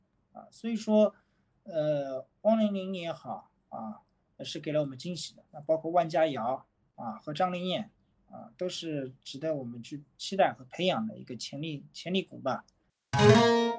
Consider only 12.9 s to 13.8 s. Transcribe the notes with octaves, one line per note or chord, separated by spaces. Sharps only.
C#3
G#3
A#2
A3
A#3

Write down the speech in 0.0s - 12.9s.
啊，所以说，呃，汪玲玲也好啊。是给了我们惊喜的，那包括万佳瑶啊和张琳艳啊，都是值得我们去期待和培养的一个潜力潜力股吧，